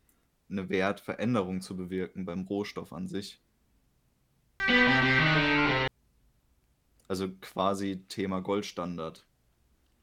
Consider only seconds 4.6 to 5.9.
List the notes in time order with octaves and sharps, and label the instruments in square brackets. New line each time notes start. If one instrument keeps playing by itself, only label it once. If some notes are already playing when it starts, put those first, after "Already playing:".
Already playing: [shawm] G4
[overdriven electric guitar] B3
C3
C3
D#3
[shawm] D4
[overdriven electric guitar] D3 [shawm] D#4
[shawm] F4
[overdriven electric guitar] C3 [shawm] C5